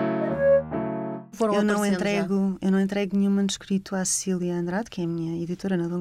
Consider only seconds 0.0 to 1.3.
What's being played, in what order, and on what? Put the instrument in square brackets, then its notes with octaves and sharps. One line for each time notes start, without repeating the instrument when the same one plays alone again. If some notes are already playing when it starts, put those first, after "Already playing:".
Already playing: [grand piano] C#3 F#3 A3 E4
[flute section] D#5
[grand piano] D#2 [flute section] C#5
[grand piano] C#3 F#3 A3 E4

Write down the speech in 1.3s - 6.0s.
foram eu não entrego já? Eu não entrego nenhum manuscrito à Cecília Andrade, que é a minha editora na Don